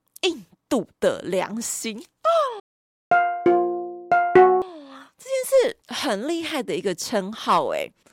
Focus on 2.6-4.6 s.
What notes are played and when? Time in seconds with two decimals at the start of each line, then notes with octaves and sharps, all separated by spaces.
3.11 F5
3.46 F4
4.12 F5
4.35 F#4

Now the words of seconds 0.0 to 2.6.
印度的良心，